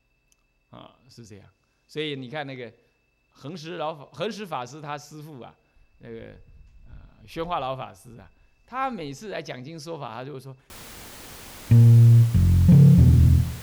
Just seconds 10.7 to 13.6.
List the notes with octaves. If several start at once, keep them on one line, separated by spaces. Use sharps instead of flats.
A#2
F1
C#3 F3
D1 E2 B2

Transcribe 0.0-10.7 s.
啊，是这样。所以你看那个恒石老法，恒石法师他师父啊，那个呃宣化老法师啊，他每次来讲经说法，他就会说。